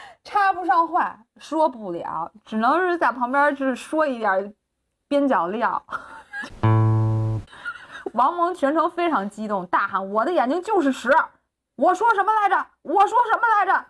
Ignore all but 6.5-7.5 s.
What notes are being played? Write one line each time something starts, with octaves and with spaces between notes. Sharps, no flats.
A2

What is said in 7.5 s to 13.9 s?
王蒙全程非常激动，大喊：“我的眼睛就是屎！我说什么来着？我说什么来着？